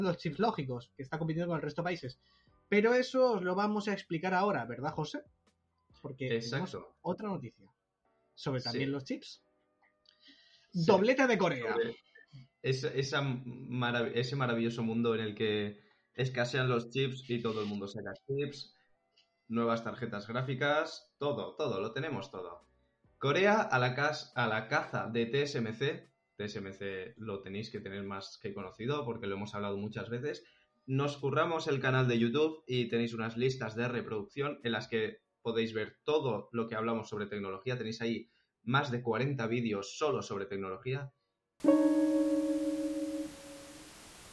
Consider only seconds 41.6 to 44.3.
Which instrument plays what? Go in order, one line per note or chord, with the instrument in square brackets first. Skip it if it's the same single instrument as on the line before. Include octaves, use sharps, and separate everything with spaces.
[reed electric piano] D4 D#4 C#5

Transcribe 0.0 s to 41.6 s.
en los chips lógicos, que está compitiendo con el resto de países. Pero eso os lo vamos a explicar ahora, ¿verdad, José? Porque tenemos otra noticia sobre también Sí. los chips. Sí. Doblete de Corea. esa marav- ese maravilloso mundo en el que escasean los chips y todo el mundo saca chips, nuevas tarjetas gráficas, todo, todo, lo tenemos todo. Corea a la, cas- a la caza de TSMC, TSMC lo tenéis que tener más que conocido porque lo hemos hablado muchas veces, nos curramos el canal de YouTube y tenéis unas listas de reproducción en las que podéis ver todo lo que hablamos sobre tecnología. Tenéis ahí más de 40 vídeos solo sobre tecnología,